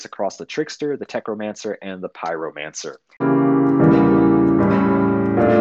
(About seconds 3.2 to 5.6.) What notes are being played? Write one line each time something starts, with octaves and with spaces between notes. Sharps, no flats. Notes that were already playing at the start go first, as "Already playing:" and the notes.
Already playing: C#3 E3 A#3 E4 G4
E2 C#3 E3 G3 A#3
A2 G3 C#4
A#2 A3 D4